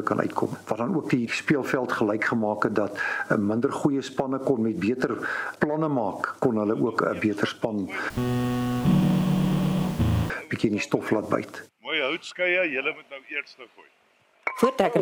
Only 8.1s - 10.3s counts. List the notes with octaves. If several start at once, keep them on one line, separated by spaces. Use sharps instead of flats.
B2
D3 D#3 F#3 A#3
E2 A2